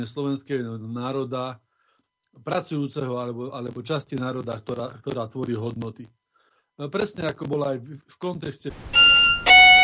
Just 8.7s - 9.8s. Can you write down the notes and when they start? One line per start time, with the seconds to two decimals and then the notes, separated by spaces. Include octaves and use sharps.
8.94 F6
9.45 F#5